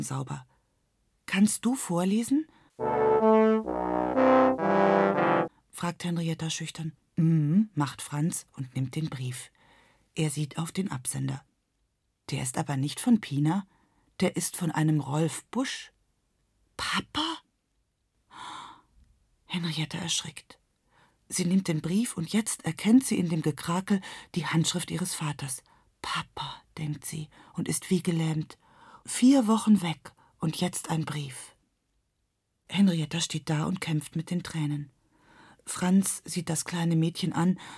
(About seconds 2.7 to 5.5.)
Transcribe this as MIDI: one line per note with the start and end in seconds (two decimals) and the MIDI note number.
2.80 3.16 38
2.80 3.16 47
2.80 3.16 69
3.19 3.56 57
3.65 4.09 35
4.14 4.50 36
4.14 4.50 43
4.14 4.50 60
4.59 5.10 43
4.59 5.10 52
4.59 5.10 53
4.59 5.10 55
5.14 5.40 47
5.14 5.40 50
5.14 5.40 52
5.14 5.40 53
5.14 5.40 55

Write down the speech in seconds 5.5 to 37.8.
fragt Henrietta schüchtern. Mhm, macht Franz und nimmt den Brief. Er sieht auf den Absender. Der ist aber nicht von Pina, der ist von einem Rolf Busch. Papa? Henrietta erschrickt. Sie nimmt den Brief und jetzt erkennt sie in dem Gekrakel die Handschrift ihres Vaters. Papa, denkt sie und ist wie gelähmt. Vier Wochen weg und jetzt ein Brief. Henrietta steht da und kämpft mit den Tränen. Franz sieht das kleine Mädchen an